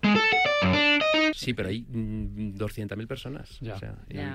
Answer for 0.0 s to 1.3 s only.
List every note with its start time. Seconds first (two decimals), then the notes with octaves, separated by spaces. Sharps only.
0.04 G#3
0.16 A4
0.33 F#5
0.46 D5
0.62 F#2
0.73 D4
1.01 D#5
1.14 D#4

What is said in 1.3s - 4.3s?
Sí, pero hay mm, 200.000 personas. Ya. O sea, y Ya.